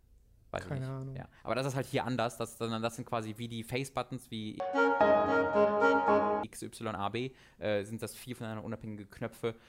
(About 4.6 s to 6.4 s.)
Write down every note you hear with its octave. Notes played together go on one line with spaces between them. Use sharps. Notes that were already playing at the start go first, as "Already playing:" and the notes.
Already playing: C#5 F#5
C#4 A#4
G#3 D#5 G#5
C#4 A#4
G#3
C#4 A#4
G#3 G#5 C#6